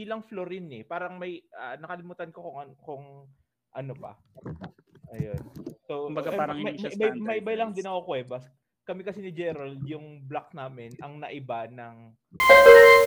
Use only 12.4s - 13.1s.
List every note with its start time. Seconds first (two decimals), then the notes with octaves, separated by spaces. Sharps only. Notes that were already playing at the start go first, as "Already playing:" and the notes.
Already playing: C6
12.49 C#5 F5
12.66 A#4 C#5
12.75 A#5
12.83 C6